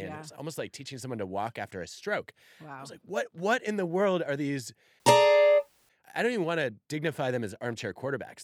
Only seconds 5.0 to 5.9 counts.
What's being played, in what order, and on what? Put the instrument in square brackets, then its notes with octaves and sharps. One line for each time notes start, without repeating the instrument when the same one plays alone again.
[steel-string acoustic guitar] G#4 D5 A5 A#5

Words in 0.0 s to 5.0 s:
And yeah. it was almost like teaching someone to walk after a stroke. Wow. I was like, what what in the world are these